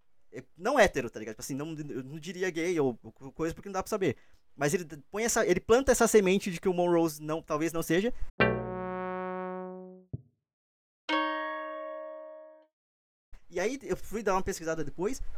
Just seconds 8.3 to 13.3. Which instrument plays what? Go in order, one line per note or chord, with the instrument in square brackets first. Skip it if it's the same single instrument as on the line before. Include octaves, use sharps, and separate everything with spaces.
[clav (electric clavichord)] B1 A3 G4 [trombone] F#3
[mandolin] D#4 C#5